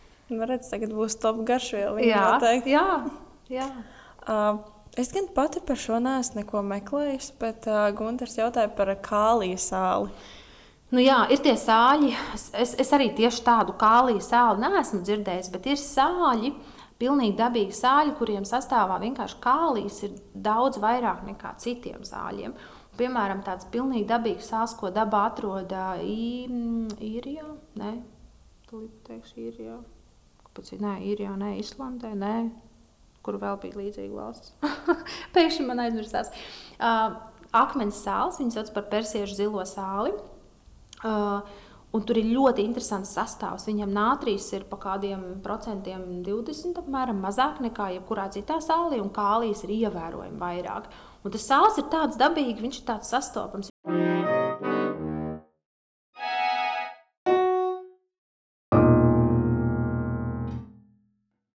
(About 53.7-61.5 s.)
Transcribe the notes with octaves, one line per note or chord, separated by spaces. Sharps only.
F3 G3 D#4
A2 C3 F#3 D#5
D3 G3 G#3 B3 C#4 D#4
D#2
E5 F#5 G#5 A#5 D#6
F#4
E1 A#2 D#4 D6 D#6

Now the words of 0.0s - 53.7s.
Man redz, tagad būs top garšviela. Jā, jā, jā. Uh, Es gan pati par šo neesmu neko meklējis, bet uh, Gunārs jautāja par kāliju sāli. Nu jā, ir tie sāļi. Es, es arī tieši tādu kāliju sāli neesmu dzirdējis, bet ir sāļi, pilnīgi dabīgi sāļi, kuriem sastāvā vienkārši kālijas ir daudz vairāk nekā citiem sāļiem. Piemēram, tāds pilnīgi dabīgs sāls, ko dabā atrod īrijā, nē, tūlīt teikšu īrijā, kāpēc, nē, īrijā, nē, Islandē, nē, kur vēl bija līdzīga valsts. Pēkšņi man aizmirsās. Uh, akmens sāls, viņas sauc par persiešu zilo sāli. Uh, Un tur ir ļoti interesants sastāvs. Viņam nātrīs ir pa kādiem procentiem 20, apmēram mazāk nekā jebkurā citā sālī, un kālijas ir ievērojami vairāk. Un tas sāls ir tāds dabīgs, viņš ir tāds sastopams.